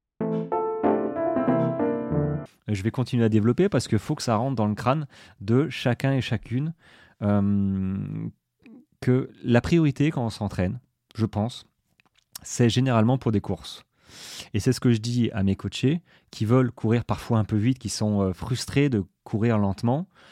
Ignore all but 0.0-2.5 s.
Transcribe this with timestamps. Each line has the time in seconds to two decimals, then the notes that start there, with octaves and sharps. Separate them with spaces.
0.21 E3 A3 C4
0.52 F4 A4
0.83 A3 C4 D4 E4 F4 G4
1.16 E4
1.26 F4
1.36 C4 E4
1.47 C3 E3 A#3 C4 E4
1.79 A#3 D4
2.11 E2 D3 F3